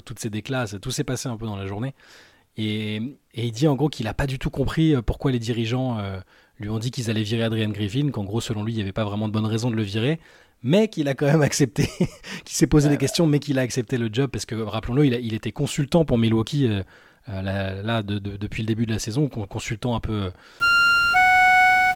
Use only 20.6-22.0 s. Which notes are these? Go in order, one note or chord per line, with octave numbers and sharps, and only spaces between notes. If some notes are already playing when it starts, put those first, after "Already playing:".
F6
F#5